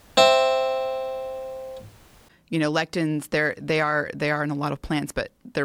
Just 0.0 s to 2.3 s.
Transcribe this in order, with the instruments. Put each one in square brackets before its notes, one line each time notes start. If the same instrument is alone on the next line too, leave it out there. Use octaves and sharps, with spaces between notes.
[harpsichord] C4 E5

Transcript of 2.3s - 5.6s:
you know, lectins, they're, they are they are in a lot of plants, but they're